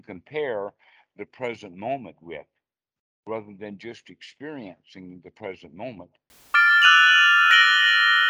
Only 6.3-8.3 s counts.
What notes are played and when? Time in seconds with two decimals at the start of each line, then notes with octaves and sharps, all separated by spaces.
6.54 D6 F6 A6 D7
6.82 E6 F#6 D#7 F7 F#7
7.50 F#6 A#6 D7 F#7 G7